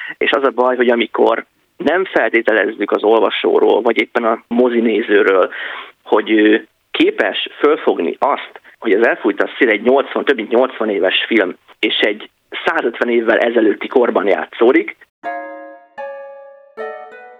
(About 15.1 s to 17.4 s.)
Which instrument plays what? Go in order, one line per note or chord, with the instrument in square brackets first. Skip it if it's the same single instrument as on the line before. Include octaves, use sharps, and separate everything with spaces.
[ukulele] D#4 F4 C#5 F5
C#5 D5 G#5
A4 D5 D#5 F#5
B4